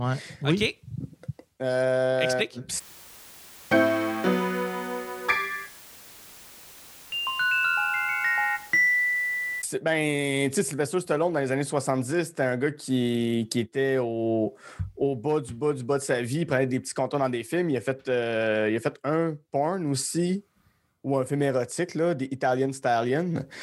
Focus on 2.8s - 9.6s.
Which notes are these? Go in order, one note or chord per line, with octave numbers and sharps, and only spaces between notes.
A2 C4 E4 G6 C#7
F#3 B3
D6 G#6 A6 B6 C7 D7
F7
C6
F#6
E7
F6
G#5
C7
C#7
A#6
G#5
B6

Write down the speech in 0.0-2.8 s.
Ouais. Oui. OK. Euh, Explique.